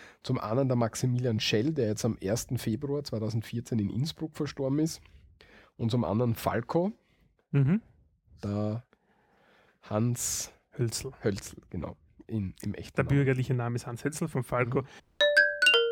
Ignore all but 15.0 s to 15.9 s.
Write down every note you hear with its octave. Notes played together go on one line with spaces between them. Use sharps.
D5
G6 G#6
F#6 F7
A#4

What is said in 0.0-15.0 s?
Zum einen der Maximilian Schell, der jetzt am 1. Februar 2014 in Innsbruck verstorben ist. Und zum anderen Falco, Mhm. der Hans Hölzl. Hölzl, genau, in, im echten Der Namen. bürgerliche Name ist Hans Hetzel von Falco.